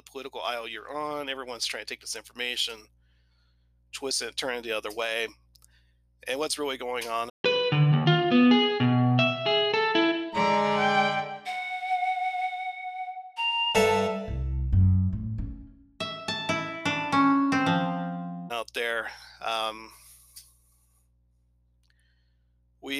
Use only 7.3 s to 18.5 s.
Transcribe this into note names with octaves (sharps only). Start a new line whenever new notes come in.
B4
D3
D#2
F4
B3
G#4
B2
E5
G#4
A4
E4
D3 G#3 D5 A#5
G5
F#5
A#5
G2 A4 E5 A5
C2
F#2
A2
C#4
E5
A5
E4
D4
C#4
C4
F3